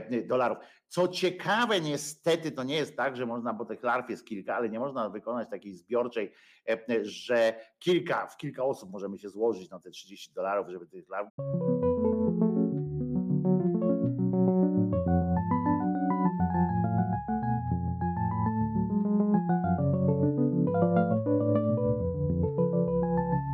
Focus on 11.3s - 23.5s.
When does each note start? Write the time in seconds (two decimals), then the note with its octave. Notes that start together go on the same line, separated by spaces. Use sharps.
11.38 C#3 C#5
11.54 F3
11.61 B4
11.68 B3
11.82 F2 B4
11.97 A3
12.05 A4
12.12 A3
12.27 F3 G#4
12.41 A3
12.49 F#4
12.56 C#4
12.71 D3
12.86 D2
13.01 B3
13.16 F#3
13.30 D3
13.45 F#3
13.60 F3 F4
13.75 A3
13.82 C#5
13.89 C#4
14.04 B2
14.19 F#3
14.33 F#3
14.48 F#3
14.63 D4
14.77 A2
14.92 F2 C#5
15.07 F2 F#5
15.22 F3
15.37 G#2 A5
15.51 B3 B5
15.66 D4 A5
15.80 F#3 F#5
15.95 C#4 F#5
16.10 F#3 B5
16.25 F3 A5
16.39 F2 F#5
16.50 G#5
16.54 F3 A5
16.69 A2 G#5
16.84 A2 F5
16.98 F#3 F#5
17.13 C#2 G#5
17.28 A3 F#5
17.42 B2 G#5
17.58 F2
17.72 F2
17.87 F2
18.01 F3 G#5
18.17 A2 A5
18.31 A2 B5
18.46 A3 A5
18.61 D2
18.76 F#3
18.90 G#3
19.05 G#3
19.20 G#3
19.34 F3 G#5
19.49 F3 F#5
19.64 F#2 F5
19.78 C#3 D5
19.93 F#3 C#5
20.08 C#3 A4
20.23 D4
20.38 B3
20.52 F3
20.67 G#2 B4
20.74 F5
20.82 F3 D5
20.96 A3 F5
21.11 A2 C#5
21.26 D4 B4
21.40 A2 D5
21.55 A3 D5
21.70 B2
21.77 B4
21.85 C#2
22.00 F2
22.14 D3
22.29 F2
22.43 C#3 A4
22.58 F3 B4
22.73 F3 D5
22.88 C#2 B4
23.02 F3 G#5
23.18 C#2 A5
23.32 C#3 A5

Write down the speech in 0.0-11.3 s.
dolarów. Co ciekawe, niestety to nie jest tak, że można, bo tych larw jest kilka, ale nie można wykonać takiej zbiorczej, że kilka, w kilka osób możemy się złożyć na te 30 dolarów, żeby tych larw,